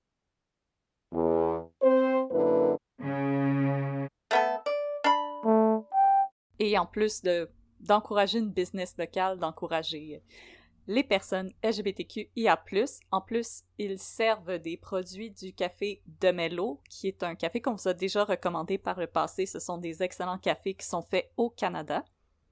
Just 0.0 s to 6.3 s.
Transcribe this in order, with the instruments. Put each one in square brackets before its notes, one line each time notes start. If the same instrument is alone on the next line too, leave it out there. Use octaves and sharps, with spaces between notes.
[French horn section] E2
C4 C5
F#2 D3 A#3 E4 B4
[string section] C#3
[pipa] A3 B3 A4
D5
D4 B5
[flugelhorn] A3
G5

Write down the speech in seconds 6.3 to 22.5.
et en plus de d'encourager une business locale, d'encourager euh, les personnes LGBTQIA+. En plus, ils servent des produits du café de Mello, qui est un café qu'on vous a déjà recommandé par le passé. Ce sont des excellents cafés qui sont faits au Canada.